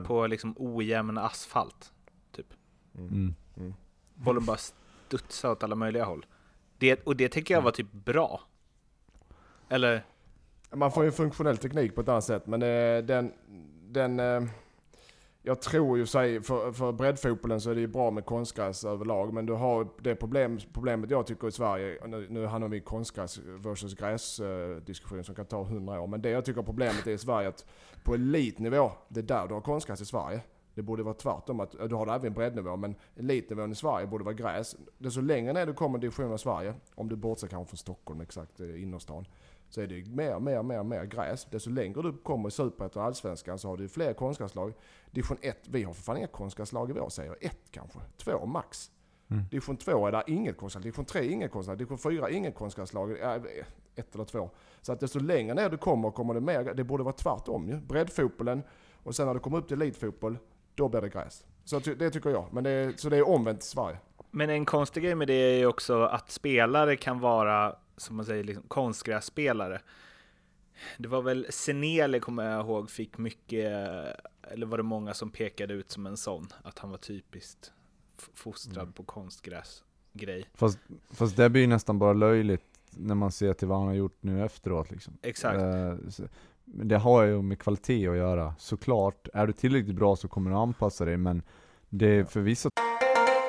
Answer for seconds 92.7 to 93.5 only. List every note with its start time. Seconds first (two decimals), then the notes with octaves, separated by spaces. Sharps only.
92.77 A#3
93.01 C4
93.15 A#3
93.27 C4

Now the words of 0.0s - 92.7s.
Mm. på liksom ojämn asfalt. Typ. Mm. Bollen bara studsade åt alla möjliga håll. Det, och det tycker jag var typ bra. Eller? Man får ju funktionell teknik på ett annat sätt men eh, den, den eh, jag tror ju sig för, för breddfotbollen så är det ju bra med konstgräs överlag men du har det problem, problemet jag tycker i Sverige, nu, nu handlar vi om konstgräs versus gräs eh, diskussion som kan ta 100 år men det jag tycker problemet är i Sverige att på elitnivå, det är där du har konstgräs i Sverige. Det borde vara tvärtom, att du har det även breddnivå men elitnivån i Sverige borde vara gräs. Desto längre ner du kommer i divisionen av Sverige, om du bortser kanske från Stockholm exakt, eh, innerstan så är det mer, mer, mer, mer gräs. Desto längre du kommer i Superettan och Allsvenskan så har du fler konstgräslag. Division 1, vi har för fan inga konstgräslag i vår serie. Ett kanske, två max. Mm. Division 2 är där inget konstgräs, division 3 inget konstgräs, division 4 inget konstgräslag, äh, ett eller två. Så att desto längre ner du kommer, kommer det mer, det borde vara tvärtom ju. Breddfotbollen, och sen när du kommer upp till elitfotboll, då blir det gräs. Så ty- det tycker jag, men det är, så det är omvänt i Sverige. Men en konstig grej med det är ju också att spelare kan vara, som man säger, liksom konstgrässpelare. Det var väl Seneli, kommer jag ihåg, fick mycket, eller var det många som pekade ut som en sån, att han var typiskt fostrad Mm. på konstgräsgrej. Fast, fast det blir ju nästan bara löjligt när man ser till vad han har gjort nu efteråt liksom. Exakt. Eh, men det har ju med kvalitet att göra, såklart. Är du tillräckligt bra så kommer du anpassa dig, men det, för vissa